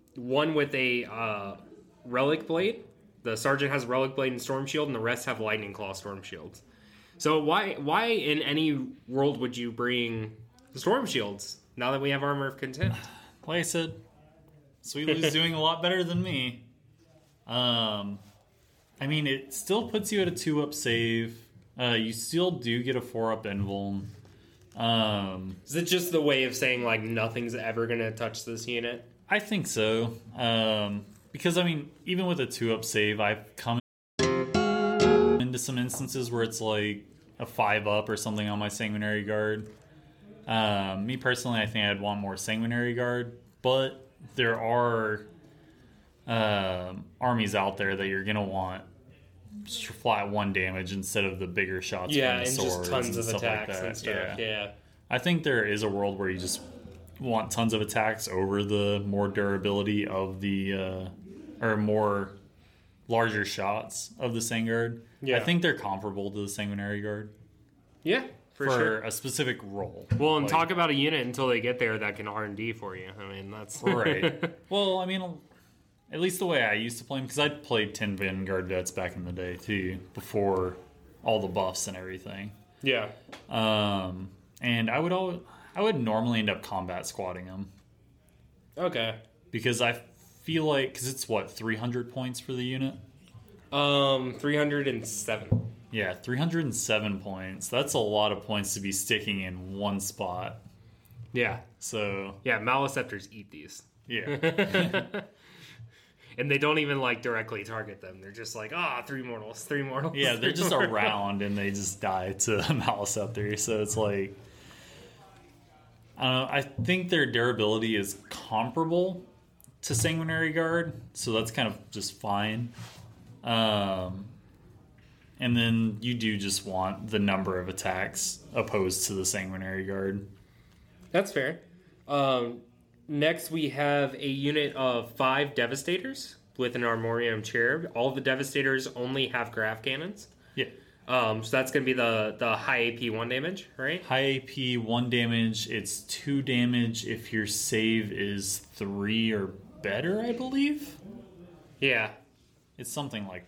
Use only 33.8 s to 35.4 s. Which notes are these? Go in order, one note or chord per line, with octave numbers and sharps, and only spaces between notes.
C3 F3
G#3 F#4 F5
D#2 F#3 G#4